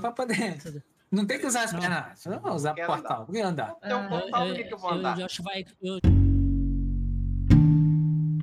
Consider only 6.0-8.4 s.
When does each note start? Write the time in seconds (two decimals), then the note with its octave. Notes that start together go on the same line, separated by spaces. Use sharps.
6.04 F#1 C#4
7.50 D#3 D4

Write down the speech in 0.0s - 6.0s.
pra poder. Não tem que usar as Não. pernas. Só não usar portal. Por que andar? Tem um Ah, portal, por que, que eu vou Eu- andar? O Josh vai, o